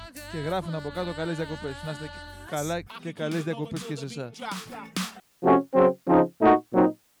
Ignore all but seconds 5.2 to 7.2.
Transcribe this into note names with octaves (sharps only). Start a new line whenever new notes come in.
C3 F3 A3 C#4 F#4
C#3 F#3 C4
C#3 F3 C4 D#4
A#2 A3 D#4 F#4
A#2 F#3 C4 D#4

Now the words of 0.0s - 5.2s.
και γράφουν από κάτω καλές διακοπές. Να είστε καλά και καλές διακοπές και σε εσάς. Drop.